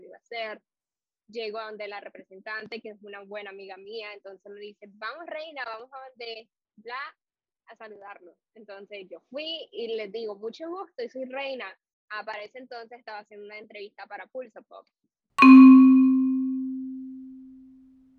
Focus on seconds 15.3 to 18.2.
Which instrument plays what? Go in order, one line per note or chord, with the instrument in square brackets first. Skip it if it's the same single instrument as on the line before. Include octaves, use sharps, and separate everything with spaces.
[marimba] C4 C#6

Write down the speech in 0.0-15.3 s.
le iba a hacer. Llego a donde la representante, que es una buena amiga mía, entonces me dice, vamos reina, vamos a donde bla, a saludarlo. Entonces yo fui y le digo, mucho gusto, soy reina. Aparece entonces, estaba haciendo una entrevista para Pulsa Pop.